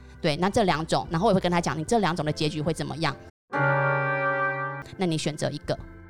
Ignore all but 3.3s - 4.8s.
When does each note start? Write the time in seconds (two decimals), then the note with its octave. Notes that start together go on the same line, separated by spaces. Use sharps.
3.53 C#3 C#4 D4 G4 A#4